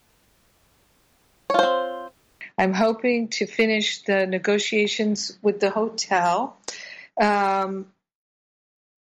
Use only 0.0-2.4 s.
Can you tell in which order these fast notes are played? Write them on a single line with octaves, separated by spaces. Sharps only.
C#5 F4 C5 C4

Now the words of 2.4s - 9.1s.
I'm hoping to finish the negotiations with the hotel. Um,